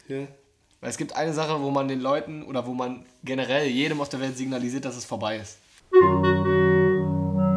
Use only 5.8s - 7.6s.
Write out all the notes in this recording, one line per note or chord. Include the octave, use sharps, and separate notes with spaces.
F#4
F#2 D#3 F#3 F4
F#4
F#2 D#3 F#3 F#4
F#2 D#3 F#3
F#2 D#3 F#3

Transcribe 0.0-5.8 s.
ja. Weil es gibt eine Sache, wo man den Leuten oder wo man generell jedem auf der Welt signalisiert, dass es vorbei ist.